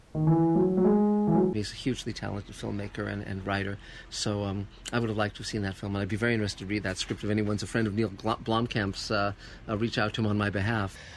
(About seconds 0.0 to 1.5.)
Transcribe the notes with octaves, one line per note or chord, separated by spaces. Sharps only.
D#3
E3
F#3
F#3
G#3
E3
F#3